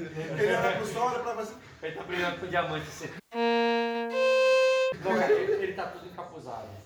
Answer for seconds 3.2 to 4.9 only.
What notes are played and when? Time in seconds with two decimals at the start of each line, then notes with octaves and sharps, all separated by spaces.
3.34 A#3
4.13 C5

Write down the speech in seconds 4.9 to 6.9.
Não, cara, ele, ele tá todo encapuzado.